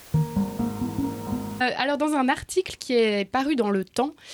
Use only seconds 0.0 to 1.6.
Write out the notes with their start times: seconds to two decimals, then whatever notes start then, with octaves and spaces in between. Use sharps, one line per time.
0.14 D#3 A#3
0.36 G#1 G3
0.59 G#2 A#3
0.81 E3 B3
0.98 C#4
1.04 A#3
1.26 G#1
1.32 B3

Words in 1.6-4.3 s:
alors, dans un article qui est paru dans Le Temps,